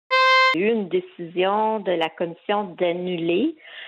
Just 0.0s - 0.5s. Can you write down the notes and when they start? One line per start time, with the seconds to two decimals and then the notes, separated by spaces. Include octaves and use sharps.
0.12 C5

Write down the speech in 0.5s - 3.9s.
eu une décision de la commission d'annuler